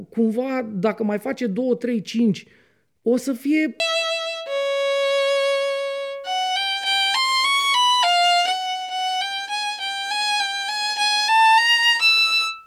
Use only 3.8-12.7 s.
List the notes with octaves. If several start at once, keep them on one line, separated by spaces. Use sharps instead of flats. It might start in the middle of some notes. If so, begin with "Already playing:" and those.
Already playing: E5
C#5
F#5
G5
G5
C6
C#6
B5
F5
F#5
F#5
G5
G#5
G5
G#5
G5
G#5
G#5
A5
A#5
E6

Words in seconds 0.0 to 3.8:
cumva dacă mai face 2, 3, 5, o să fie